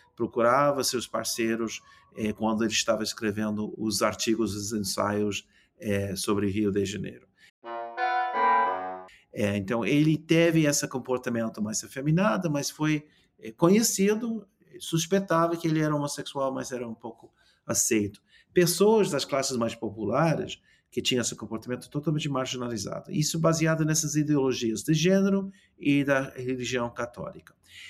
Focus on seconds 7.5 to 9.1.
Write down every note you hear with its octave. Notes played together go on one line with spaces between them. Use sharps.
A#2
F4 B4 E5 F#5
A2 A#3 C#4 G5 B5
F#2